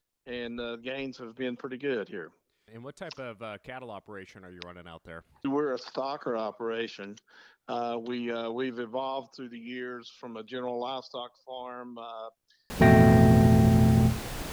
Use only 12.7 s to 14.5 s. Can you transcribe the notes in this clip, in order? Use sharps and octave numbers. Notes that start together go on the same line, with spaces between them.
A1 F2 B2 A3 G5 A#6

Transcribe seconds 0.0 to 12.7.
and gains have been pretty good here. And what type of uh, cattle operation are you running out there? We're a stocker operation. Uh, we uh, we've evolved through the years from a general livestock farm uh,